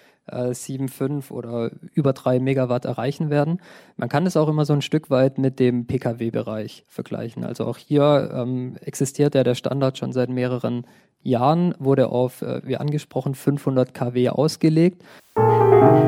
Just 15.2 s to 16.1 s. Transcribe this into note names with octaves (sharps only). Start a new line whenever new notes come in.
A#2 A4
G#4
G4
F#4 G#4
C3 D#3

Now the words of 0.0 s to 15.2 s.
7,5 oder über 3 Megawatt erreichen werden. Man kann es auch immer so ein Stück weit mit dem Pkw-Bereich vergleichen. Also auch hier ähm, existiert ja der Standard schon seit mehreren Jahren, wurde auf, äh, wie angesprochen, 500 kW ausgelegt